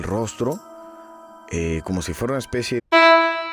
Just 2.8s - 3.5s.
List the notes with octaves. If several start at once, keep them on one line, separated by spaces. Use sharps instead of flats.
E4